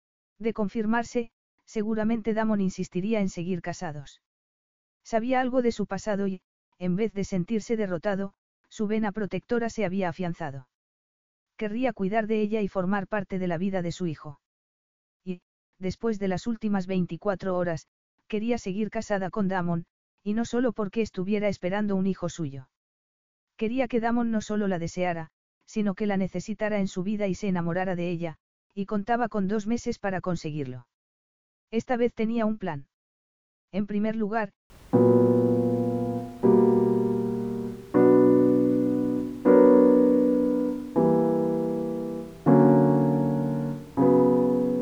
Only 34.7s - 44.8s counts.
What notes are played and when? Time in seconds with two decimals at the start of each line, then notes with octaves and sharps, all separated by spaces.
34.93 A#2 F#3 B3
36.43 B2 G3 A#3
37.94 B2 F#3 B3 D4 F#4
39.45 F#3 B3 D4 A#4 C#5
40.96 E3 G3 A#3
42.46 D3 F#3 A#3 C#4
43.97 C#3 F#3 B3